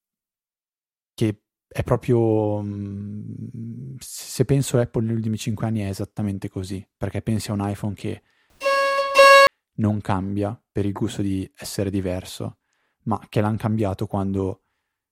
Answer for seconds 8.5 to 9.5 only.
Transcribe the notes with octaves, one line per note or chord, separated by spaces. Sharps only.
C#5
C#5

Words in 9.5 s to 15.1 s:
non cambia per il gusto di essere diverso, ma che l'hanno cambiato quando